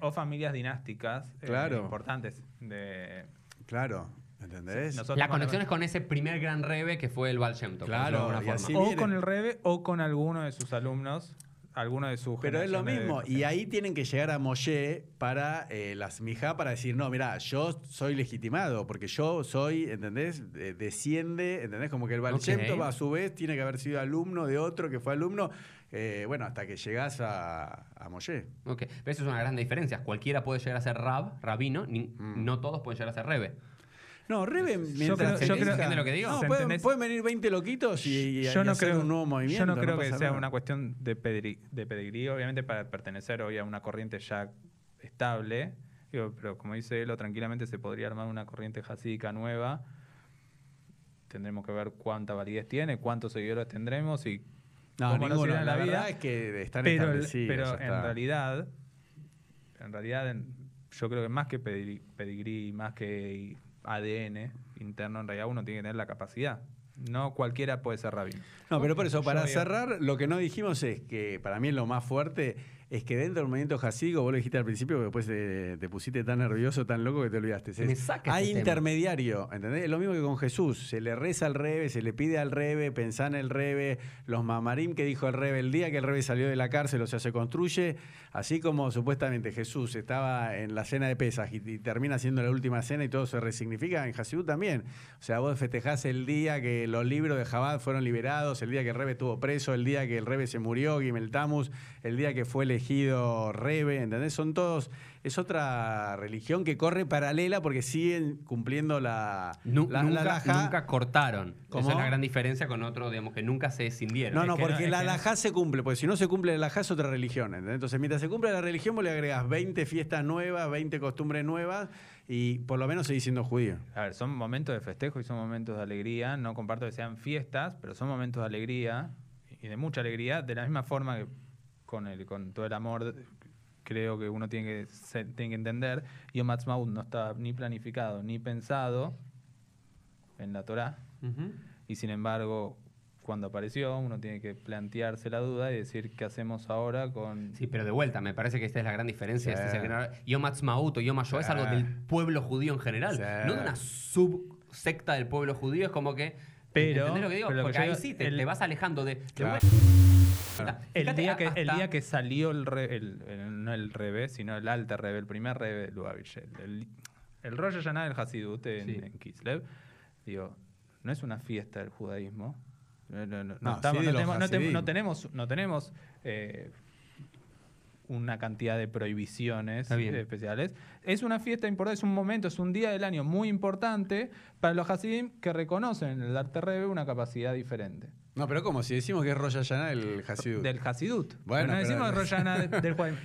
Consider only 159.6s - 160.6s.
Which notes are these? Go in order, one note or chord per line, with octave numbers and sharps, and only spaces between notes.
G2
A2
F#2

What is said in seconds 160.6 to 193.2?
vuelta. El día, que, el hasta- día que salió el, re- el, el- no el rebe, sino el alter rebe, el primer rebe de Lubavitch, el, el, el Rosh Hashanah del Hasidut en, Sí. en Kislev, digo, no es una fiesta del judaísmo. No, no, no, no No, estamos- sí de no los tenemos, no tenemos, no tenemos eh, una cantidad de prohibiciones especiales. Es una fiesta importante, es un momento, es un día del año muy importante para los Hasidim que reconocen en el Alter Rebe una capacidad diferente. No, pero como si decimos que es Rosh Hashanah el Hasidut. Del Hasidut. Bueno, Pero no pero- decimos Rosh Hashanah de- del jueves.